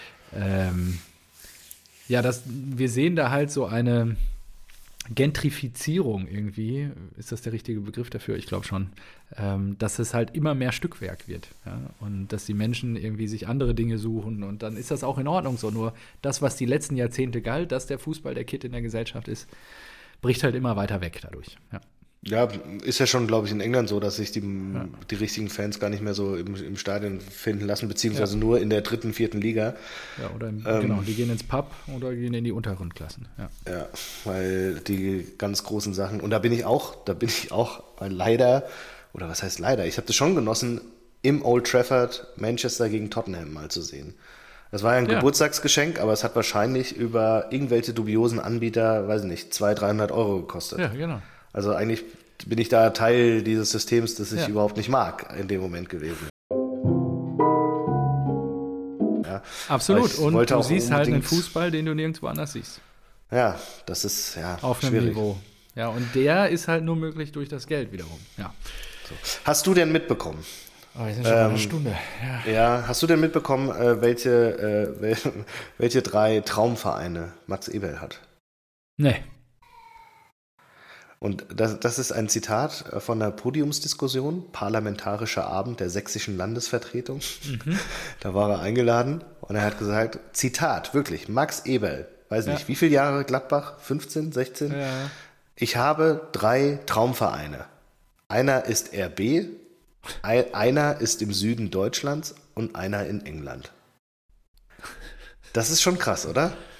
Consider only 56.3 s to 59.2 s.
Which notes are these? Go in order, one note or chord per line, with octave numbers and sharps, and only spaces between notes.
C4 G4 C5
C3 E3 C4 F4
D#4 A4 A#4 D#5 F#5 B5
C#2 F4 F#5
C#4 A#4
G#3 A3 B3 D#4 F#4